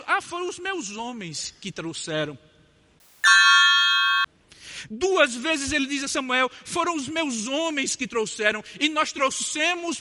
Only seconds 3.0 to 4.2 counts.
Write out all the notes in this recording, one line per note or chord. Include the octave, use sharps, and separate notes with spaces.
C#6 F6 G6 A6